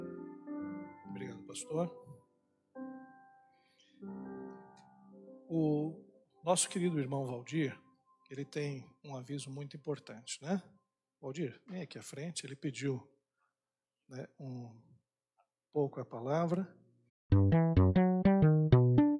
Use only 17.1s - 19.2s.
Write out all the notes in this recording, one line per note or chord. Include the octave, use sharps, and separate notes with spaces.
G2
E3
F#2
F#3
G3
D#3
B2
D4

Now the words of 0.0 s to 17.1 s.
Pastor. O nosso querido irmão Valdir, ele tem um aviso muito importante, né? Valdir, vem aqui à frente. Ele pediu né, um pouco a palavra.